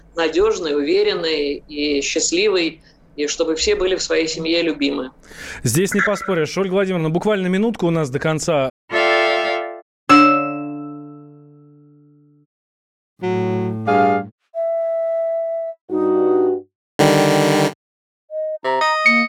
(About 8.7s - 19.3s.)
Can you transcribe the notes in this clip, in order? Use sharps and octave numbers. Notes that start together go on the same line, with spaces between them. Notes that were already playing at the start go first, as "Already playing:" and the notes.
F4 A4 D5 E5 F5 G5
D3 C#5 F5 E6
A2 F#3
G2 G#4 D5 F5
E5
G2 D#4 F#4
D3 D#3 G3
D#5
C3 A#5
D#5
A#3 C#7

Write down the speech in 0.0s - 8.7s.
надежной, уверенной и счастливой, и чтобы все были в своей семье любимы. Здесь не поспоришь. Ольга Владимировна, буквально минутку у нас до конца.